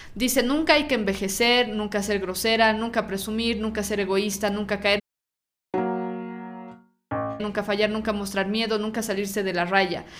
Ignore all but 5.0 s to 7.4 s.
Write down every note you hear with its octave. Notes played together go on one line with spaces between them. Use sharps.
F#3 A#3
A1